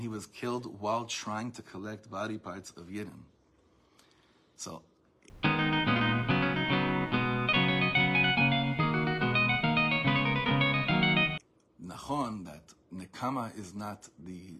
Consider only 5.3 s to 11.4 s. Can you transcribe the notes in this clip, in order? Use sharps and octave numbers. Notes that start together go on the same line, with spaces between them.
D#3 G#3 B3 C#4
D#4
D#4
A#2 G#3 B3 C#4
F4
D#4
C#3 F#3 B3
C#4
D#4
C#3 F#3 B3
B2 G#3 B3
D#5
C#3 F#3 B3 C#5
C#5
D#5
C#3 F#3 B3 F#5
G#5
F#5
C#3 F#3 A#3 G#5
F5
D#3 A#3 G#4
F#4
F#4
B2 G#3 B3 F#4
D#5
F#5
D#3 A#3 F5
D#5
C#5
C#3 G#3 B3 B4
C#5
A#4
B4
C#3 G#3 B3 A#4
C#5
D#5
D#3 F#3 A#3 F5
F#5
D#5